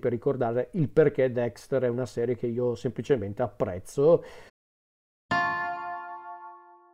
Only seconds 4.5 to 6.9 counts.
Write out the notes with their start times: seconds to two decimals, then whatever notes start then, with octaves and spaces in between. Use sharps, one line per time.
5.31 F4 A5 C#6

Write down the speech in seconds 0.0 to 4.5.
per ricordare il perché Dexter è una serie che io semplicemente apprezzo.